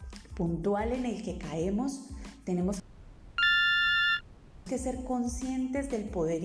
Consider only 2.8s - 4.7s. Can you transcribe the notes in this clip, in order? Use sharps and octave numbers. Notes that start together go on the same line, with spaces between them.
F6 A6